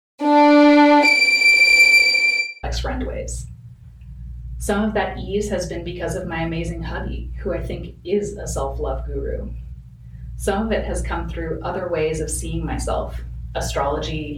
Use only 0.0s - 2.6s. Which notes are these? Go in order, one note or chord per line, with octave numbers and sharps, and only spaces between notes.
D4
D7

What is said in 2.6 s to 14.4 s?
ex friend ways. Some of that ease has been because of my amazing hubby, who I think is a self love guru. Some of it has come through other ways of seeing myself astrology,